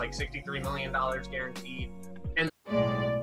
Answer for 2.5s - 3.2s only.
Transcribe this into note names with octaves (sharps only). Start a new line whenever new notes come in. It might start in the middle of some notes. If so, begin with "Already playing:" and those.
B1 A2 G#3 D5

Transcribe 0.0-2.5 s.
like sixty-three million dollars guaranteed. And